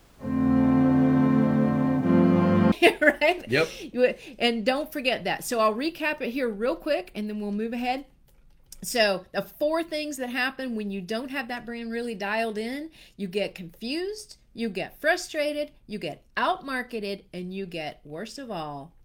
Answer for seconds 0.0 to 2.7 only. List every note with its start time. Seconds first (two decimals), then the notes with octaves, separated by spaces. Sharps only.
0.20 F2 D3 A3 C4
2.02 G2 F3 A3 C4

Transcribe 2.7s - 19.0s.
right? Yep. And don't forget that. So I'll recap it here real quick and then we'll move ahead. So, the four things that happen when you don't have that brand really dialed in you get confused, you get frustrated, you get outmarketed, and you get, worst of all,